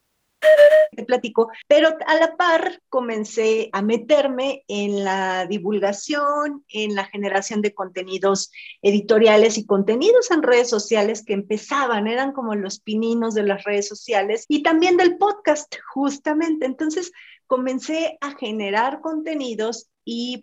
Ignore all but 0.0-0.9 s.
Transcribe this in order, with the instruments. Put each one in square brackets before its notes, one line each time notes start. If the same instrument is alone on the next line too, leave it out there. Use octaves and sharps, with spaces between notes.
[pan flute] D#5
D5
D#5